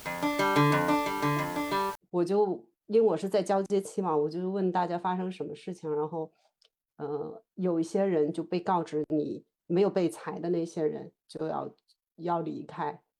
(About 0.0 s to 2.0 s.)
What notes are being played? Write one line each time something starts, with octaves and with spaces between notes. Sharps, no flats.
F2
D4
G3
D3
F2
D4
G3
D3
F2
D4
G3